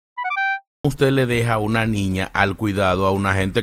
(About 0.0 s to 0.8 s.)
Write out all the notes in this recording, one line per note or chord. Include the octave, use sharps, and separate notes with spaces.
B5
F#5
D6
G5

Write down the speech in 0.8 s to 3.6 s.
usted le deja a una niña al cuidado a una gente